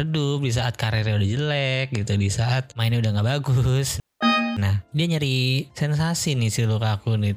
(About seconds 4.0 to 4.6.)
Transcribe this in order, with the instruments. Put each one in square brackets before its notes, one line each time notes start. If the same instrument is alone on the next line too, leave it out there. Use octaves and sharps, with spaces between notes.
[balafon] A#3 [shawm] D#5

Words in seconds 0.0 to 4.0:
redup, di saat karirnya udah jelek gitu di saat mainnya udah nggak bagus.